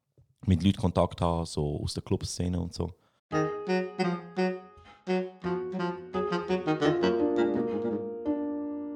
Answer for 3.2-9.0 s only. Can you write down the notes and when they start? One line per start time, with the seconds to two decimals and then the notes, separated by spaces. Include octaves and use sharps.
3.32 D#3 G#4
3.68 F#3
3.99 F#3
4.03 F3
4.37 F#3
5.08 F#3
5.44 F3 F#4
5.73 F#3
5.79 F3
6.14 F#3 G#4
6.31 F3
6.49 F#3 F#4
6.67 D#3
6.81 D3
6.84 D#3 F4
7.02 F#2 A#3
7.19 D4
7.37 A#2 G#3
7.55 B2 A#3
7.72 G#2
7.83 A#2
7.91 G#2
8.26 D4